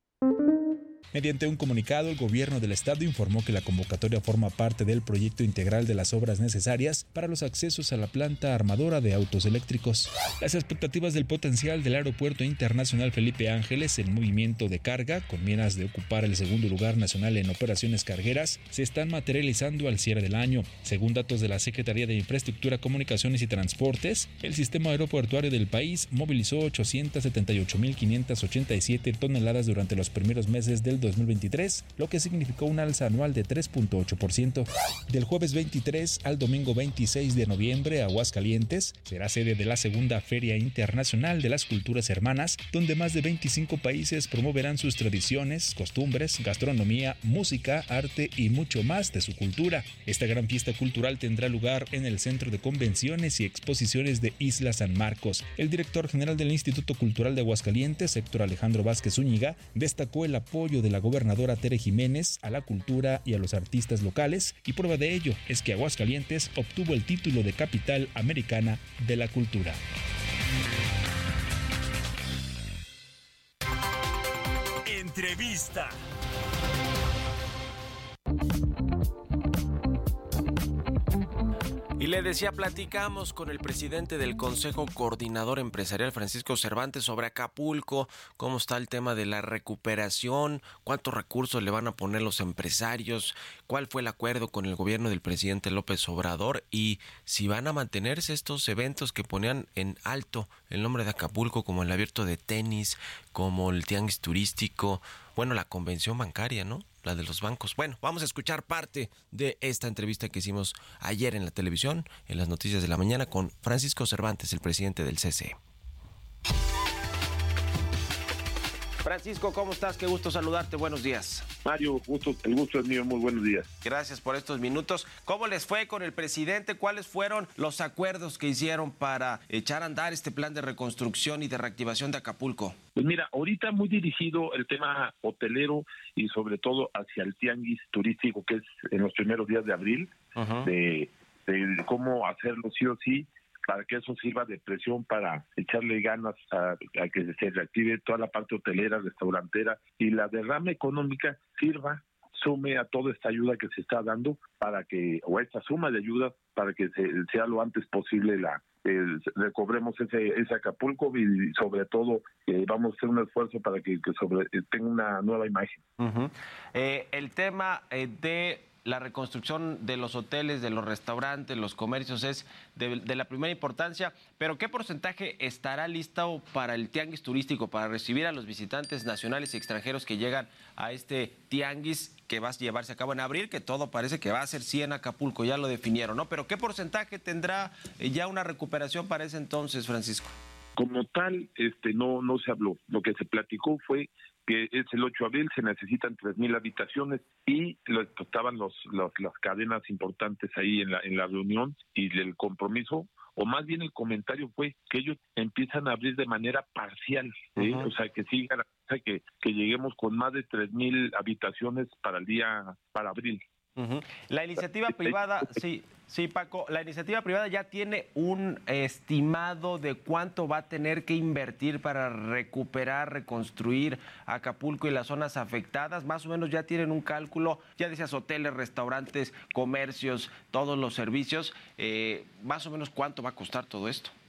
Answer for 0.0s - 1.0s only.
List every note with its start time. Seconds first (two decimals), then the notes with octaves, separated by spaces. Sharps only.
0.22 C4
0.31 A4
0.39 D4
0.48 D#4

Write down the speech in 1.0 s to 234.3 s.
Mediante un comunicado, el gobierno del estado informó que la convocatoria forma parte del proyecto integral de las obras necesarias para los accesos a la planta armadora de autos eléctricos. Las expectativas del potencial del Aeropuerto Internacional Felipe Ángeles en movimiento de carga, con miras de ocupar el segundo lugar nacional en operaciones cargueras, se están materializando al cierre del año. Datos de la Secretaría de Infraestructura, Comunicaciones y Transportes, el sistema aeroportuario del país movilizó 878.587 toneladas durante los primeros meses del 2023, lo que significó un alza anual de 3.8%. Del jueves 23 al domingo 26 de noviembre, Aguascalientes será sede de la segunda Feria Internacional de las Culturas Hermanas, donde más de 25 países promoverán sus tradiciones, costumbres, gastronomía, música, arte y mucho más de su cultura. Esta gran fiesta cultural tendrá lugar en el Centro de Convenciones y Exposiciones de Isla San Marcos. El director general del Instituto Cultural de Aguascalientes, Héctor Alejandro Vázquez Zúñiga, destacó el apoyo de la gobernadora Tere Jiménez a la cultura y a los artistas locales y prueba de ello es que Aguascalientes obtuvo el título de capital americana de la cultura. Entrevista. Y le decía, platicamos con el presidente del Consejo Coordinador Empresarial, Francisco Cervantes, sobre Acapulco, cómo está el tema de la recuperación, cuántos recursos le van a poner los empresarios, cuál fue el acuerdo con el gobierno del presidente López Obrador y si van a mantenerse estos eventos que ponían en alto el nombre de Acapulco, como el abierto de tenis, como el tianguis turístico, bueno, la convención bancaria, ¿no? La de los bancos. Bueno, vamos a escuchar parte de esta entrevista que hicimos ayer en la televisión, en las noticias de la mañana, con Francisco Cervantes, el presidente del CCE. Francisco, ¿cómo estás? Qué gusto saludarte. Buenos días. Mario, gusto, el gusto es mío. Muy buenos días. Gracias por estos minutos. ¿Cómo les fue con el presidente? ¿Cuáles fueron los acuerdos que hicieron para echar a andar este plan de reconstrucción y de reactivación de Acapulco? Pues mira, ahorita muy dirigido el tema hotelero y sobre todo hacia el tianguis turístico que es en los primeros días de abril, de, de cómo hacerlo sí o sí para que eso sirva de presión para echarle ganas a, que se reactive toda la parte hotelera, restaurantera y la derrama económica sirva sume a toda esta ayuda que se está dando para que o esta suma de ayuda para que se, sea lo antes posible la eh, recobremos ese ese Acapulco y sobre todo eh, vamos a hacer un esfuerzo para que, sobre tenga una nueva imagen. Eh, el tema de la reconstrucción de los hoteles, de los restaurantes, los comercios es de, la primera importancia, pero ¿qué porcentaje estará listo para el tianguis turístico, para recibir a los visitantes nacionales y extranjeros que llegan a este tianguis que va a llevarse a cabo en abril, que todo parece que va a ser 100 Acapulco, ya lo definieron, ¿no? Pero ¿qué porcentaje tendrá ya una recuperación para ese entonces, Francisco? Como tal, este no no se habló. Lo que se platicó fue que es el 8 de abril, se necesitan 3.000 habitaciones y lo, estaban los, los, las cadenas importantes ahí en la, en la reunión y el compromiso o más bien el comentario fue que ellos empiezan a abrir de manera parcial, ¿sí? uh -huh. o sea que sí que, que lleguemos con más de 3.000 habitaciones para el día, para abril. Uh -huh. La iniciativa privada, sí, sí, Paco, la iniciativa privada ya tiene un estimado de cuánto va a tener que invertir para recuperar, reconstruir Acapulco y las zonas afectadas. Más o menos ya tienen un cálculo, ya decías hoteles, restaurantes, comercios, todos los servicios. Eh, más o menos cuánto va a costar todo esto.